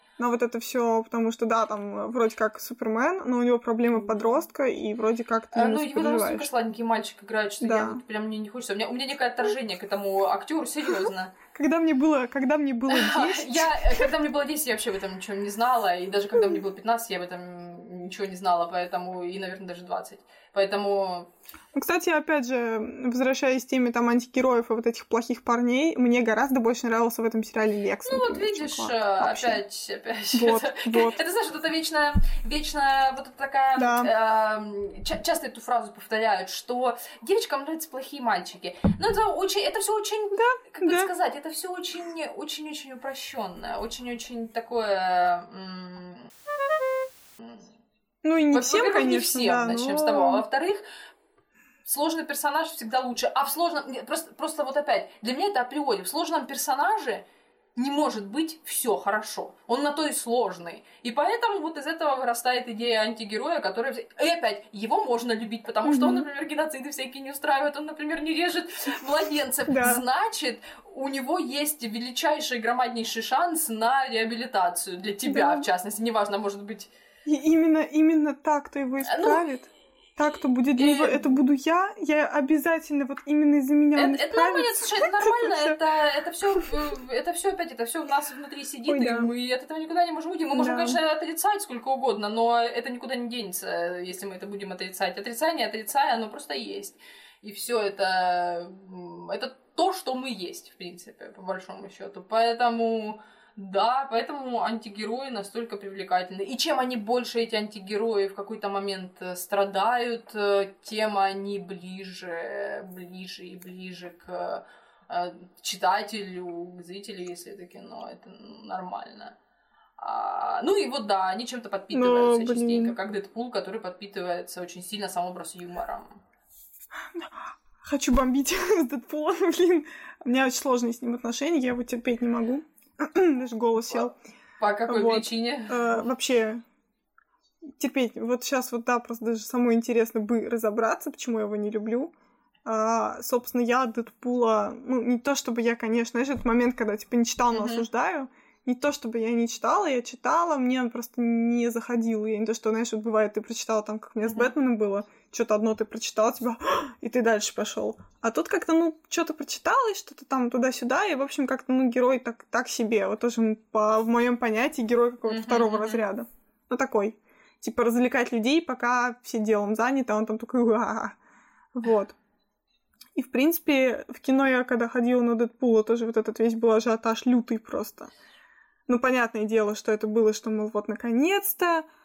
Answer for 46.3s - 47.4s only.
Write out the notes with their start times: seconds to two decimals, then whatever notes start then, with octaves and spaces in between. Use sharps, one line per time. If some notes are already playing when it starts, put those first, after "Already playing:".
46.47 D5
46.58 C#5
46.69 D#5
46.80 C5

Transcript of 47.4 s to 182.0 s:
Ну и не вот, всем, конечно, не всем, да, начнем но... с того. А во-вторых, сложный персонаж всегда лучше. А в сложном... Просто, просто вот опять, для меня это априори. В сложном персонаже не может быть все хорошо. Он на то и сложный. И поэтому вот из этого вырастает идея антигероя, который... И опять, его можно любить, потому что он, например, геноциды всякие не устраивает, он, например, не режет младенцев. Да. Значит, у него есть величайший, громаднейший шанс на реабилитацию для тебя, да. в частности. Неважно, может быть... И именно, именно так кто его ну, исправит. Ну, так, кто будет него, это буду я, я обязательно вот именно из-за меня это, это нормально, слушай, это нормально, это, это все, это все опять, это все у нас внутри сидит, Ой, да. и мы от этого никуда не можем уйти. Мы можем, да. конечно, отрицать сколько угодно, но это никуда не денется, если мы это будем отрицать. Отрицание, отрицая, оно просто есть. И все это, это то, что мы есть, в принципе, по большому счету. Поэтому да, поэтому антигерои настолько привлекательны. И чем они больше, эти антигерои, в какой-то момент э, страдают, э, тем они ближе, ближе и ближе к э, читателю, к зрителю, если это кино. Это нормально. А, ну и вот да, они чем-то подпитываются Но, частенько, как Дэдпул, который подпитывается очень сильно сам образ юмором. Хочу бомбить с Дэдпулом, блин. У меня очень сложные с ним отношения, я его терпеть не могу. Даже голос сел. По какой вот. причине? Э, вообще, терпеть. Вот сейчас вот, да, просто даже самое интересно бы разобраться, почему я его не люблю. А, собственно, я Дэдпула, ну, не то чтобы я, конечно, знаешь, этот момент, когда, типа, не читал, но mm-hmm. осуждаю, не то чтобы я не читала, я читала, мне он просто не заходил. Я не то, что, знаешь, вот бывает, ты прочитала там, как у меня с Бэтменом было, что-то одно ты прочитала, тебя, и ты дальше пошел. А тут как-то, ну, что-то прочитала, и что-то там туда-сюда, и, в общем, как-то, ну, герой так, так себе. Вот тоже по, в моем понятии герой какого-то второго разряда. Ну, такой. Типа развлекать людей, пока все делом заняты, а он там такой, Вот. И, в принципе, в кино я, когда ходила на Дэдпула, тоже вот этот весь был ажиотаж лютый просто. Ну, понятное дело, что это было, что, мол, вот, наконец-то,